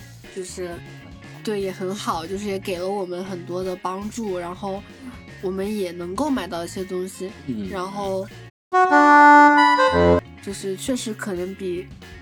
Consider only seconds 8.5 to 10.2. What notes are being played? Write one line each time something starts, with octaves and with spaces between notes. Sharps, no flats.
F#4
D4
B5
C5
F2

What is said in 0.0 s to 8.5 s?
就是。对，也很好，就是也给了我们很多的帮助，然后我们也能够买到一些东西，然后